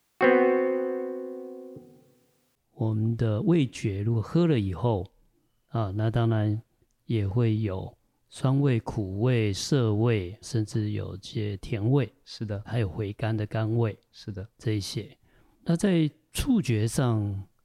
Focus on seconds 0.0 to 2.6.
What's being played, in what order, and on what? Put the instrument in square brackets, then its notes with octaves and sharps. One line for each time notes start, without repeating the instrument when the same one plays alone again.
[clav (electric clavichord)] B3 C4 F#4